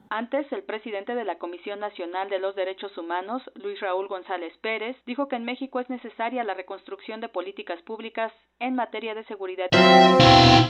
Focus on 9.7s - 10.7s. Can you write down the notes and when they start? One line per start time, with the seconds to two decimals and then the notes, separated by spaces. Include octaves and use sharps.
9.74 F#3 C4 F4 C5 E5
10.20 B2 E4 F5